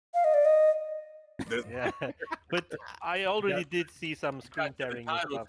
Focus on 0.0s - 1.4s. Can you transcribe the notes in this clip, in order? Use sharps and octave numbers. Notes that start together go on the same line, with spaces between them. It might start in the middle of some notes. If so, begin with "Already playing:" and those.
F5
D#5
D5
D#5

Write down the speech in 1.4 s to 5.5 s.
That- yeah. but I already did see some screen Got to the tearing and title stuff.